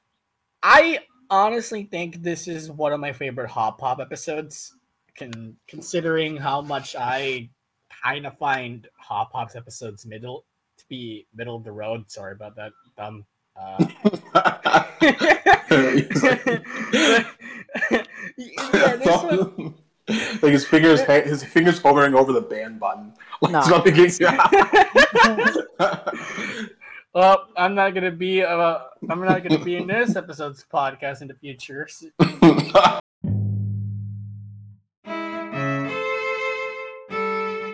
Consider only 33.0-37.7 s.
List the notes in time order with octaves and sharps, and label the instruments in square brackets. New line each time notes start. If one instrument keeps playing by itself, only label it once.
[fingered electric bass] G#2 D#3 G3
[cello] G#3 E4
C#3 E5
A4 C5
G3 A4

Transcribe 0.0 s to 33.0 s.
i honestly think this is one of my favorite hop pop episodes can considering how much i kind of find hop pop's episodes middle to be middle of the road. Sorry about that. Dumb. Uh, yeah, this one. like his fingers, his fingers hovering over the ban button. Like Nah. something getting- well, I'm not gonna be. Uh, I'm not gonna be in this episode's podcast in the future.